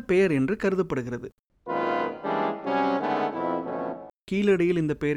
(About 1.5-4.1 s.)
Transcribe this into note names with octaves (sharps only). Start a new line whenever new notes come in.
G#1 F#2 A#2 D#3 F4 B4
E3 G3 G#3 A#3 C#4 D4
C3 F#3 G3 C#4
D3 D#3 G#3 A3 B3 C#4
F2 B2 E4
F2 B2 D3 E3 A3 C#4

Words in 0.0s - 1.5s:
பெயர் என்று கருதப்படுகிறது.